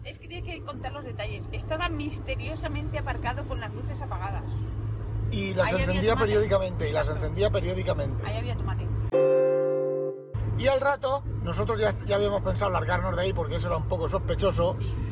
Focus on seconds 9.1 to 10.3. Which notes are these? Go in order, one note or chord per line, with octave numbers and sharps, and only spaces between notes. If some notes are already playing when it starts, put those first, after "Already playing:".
D3 F4 G4 C5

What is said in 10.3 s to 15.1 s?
y al rato nosotros ya, ya habíamos pensado largarnos de ahí porque eso era un poco sospechoso Sí.